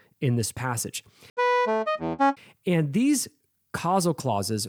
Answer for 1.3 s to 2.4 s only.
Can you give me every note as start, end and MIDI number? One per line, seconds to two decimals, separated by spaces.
1.38 1.65 71
1.67 1.82 57
1.86 1.95 75
2.00 2.13 40
2.20 2.29 61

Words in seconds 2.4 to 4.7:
And these causal clauses